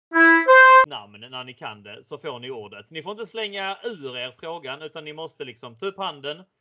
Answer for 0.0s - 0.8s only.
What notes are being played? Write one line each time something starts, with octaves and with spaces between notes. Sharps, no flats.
E4
C5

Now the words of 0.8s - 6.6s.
namn när ni kan det så får ni ordet. Ni får inte slänga ur er frågan utan ni måste liksom ta upp handen